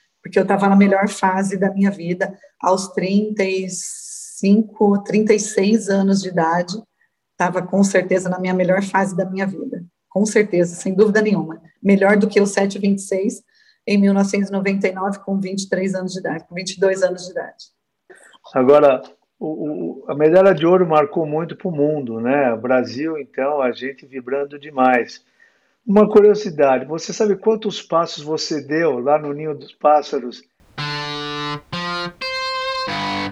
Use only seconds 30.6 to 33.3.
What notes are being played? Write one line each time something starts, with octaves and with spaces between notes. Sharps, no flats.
D3
F3
C5
G2 B3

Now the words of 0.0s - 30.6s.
porque eu estava na melhor fase da minha vida, aos 35, 36 anos de idade, estava com certeza na minha melhor fase da minha vida, com certeza, sem dúvida nenhuma, melhor do que o 726 em 1999 com 23 anos de idade, com 22 anos de idade. Agora, o, o, a medalha de ouro marcou muito para o mundo, né? O Brasil, então, a gente vibrando demais. Uma curiosidade: você sabe quantos passos você deu lá no Ninho dos Pássaros,